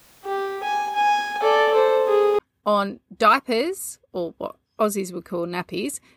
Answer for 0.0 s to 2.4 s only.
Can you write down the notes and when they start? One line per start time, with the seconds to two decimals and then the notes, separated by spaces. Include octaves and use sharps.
0.25 G4
0.63 G#5
0.95 G#5
1.42 A4 D5
1.73 A4 C5
2.07 G#4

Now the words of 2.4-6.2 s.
on diapers or what Aussies would call nappies